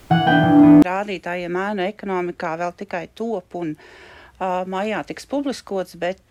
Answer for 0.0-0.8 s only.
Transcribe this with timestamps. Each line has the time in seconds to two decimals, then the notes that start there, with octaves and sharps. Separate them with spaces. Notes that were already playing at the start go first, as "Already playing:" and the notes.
0.10 E3 F#5
0.26 B3 D4 G5
0.43 E3
0.59 B3 D4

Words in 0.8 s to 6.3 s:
rādītājiem ēnu ekonomikā vēl tikai top un uh, maijā tiks publiskots, bet,